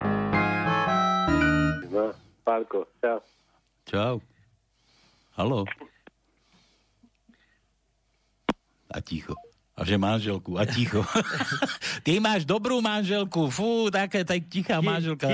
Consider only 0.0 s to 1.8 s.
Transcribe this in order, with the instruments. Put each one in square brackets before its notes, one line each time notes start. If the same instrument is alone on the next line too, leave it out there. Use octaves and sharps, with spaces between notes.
[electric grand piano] G#1 G#3
[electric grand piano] G#2 C7 [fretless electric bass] F3 [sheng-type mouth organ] F4 G#5
[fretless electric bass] E3 [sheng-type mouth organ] A4 C#5 G#5
[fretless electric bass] F#3 [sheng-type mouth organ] E5 G5
[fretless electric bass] D#2 D#3 [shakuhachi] D4 [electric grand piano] E4 [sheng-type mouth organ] D#5 F6
[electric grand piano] F#6 D7